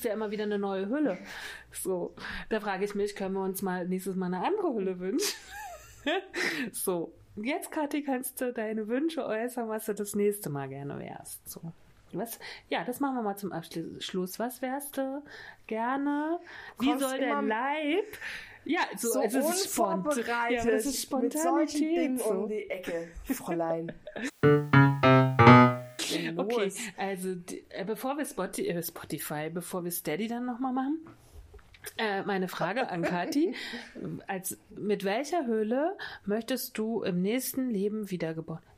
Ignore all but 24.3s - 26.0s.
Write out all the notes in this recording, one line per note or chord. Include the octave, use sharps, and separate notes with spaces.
D3
C#3
C3
A#2
B2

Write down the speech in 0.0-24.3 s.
du ja immer wieder eine neue Hülle. So, da frage ich mich, können wir uns mal nächstes Mal eine andere Hülle wünschen? so, jetzt, Kathi, kannst du deine Wünsche äußern, was du das nächste Mal gerne wärst. So. Was? Ja, das machen wir mal zum Abschluss. Was wärst du gerne? Wie Kommst soll dein Leib? Ja, so, so also unvorbereitet. Ja, das ist Spontanität. Mit so. um die Ecke, Fräulein.